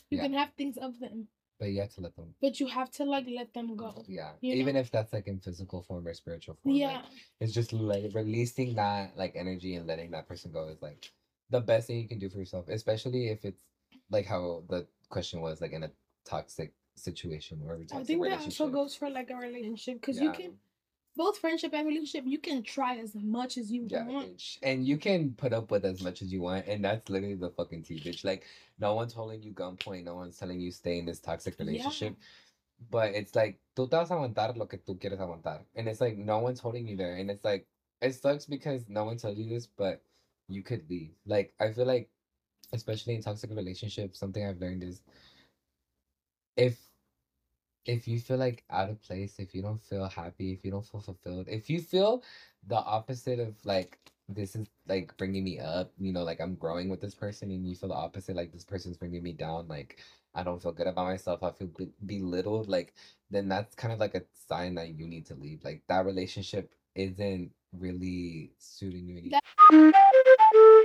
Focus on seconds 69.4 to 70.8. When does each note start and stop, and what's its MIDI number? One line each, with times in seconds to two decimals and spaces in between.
69.59 69.69 87
69.71 69.90 63
69.94 70.10 79
70.13 70.21 72
70.25 70.34 72
70.39 70.52 81
70.53 70.78 69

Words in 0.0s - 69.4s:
You Yeah. can have things of them, But you have to let them. but you have to like let them go. Yeah. Even know? if that's like in physical form or spiritual form. like, Yeah, it's just like releasing that like energy and letting that person go is like the best thing you can do for yourself, especially if it's like how the question was like in a toxic situation or a I toxic I think that also goes for like a relationship because you can both friendship and relationship you can try as much as you Yeah, want. And you can put up with as much as you want, and that's literally the fucking tea, bitch. Like, no one's holding you gunpoint, no one's telling you stay in this toxic Yeah. relationship. But it's like, tú te vas a aguantar lo que tú quieres aguantar. And it's like, no one's holding you there. And it's like, it sucks because no one tells you this, but you could leave. Like, I feel like, especially in toxic relationships, something I've learned is if if you feel like out of place, if you don't feel happy, if you don't feel fulfilled, if you feel the opposite of like this is like bringing me up, you know, like I'm growing with this person, and you feel the opposite, like this person's bringing me down, like I don't feel good about myself, I feel be- belittled, like then that's kind of like a sign that you need to leave. Like that relationship isn't really suiting you anymore.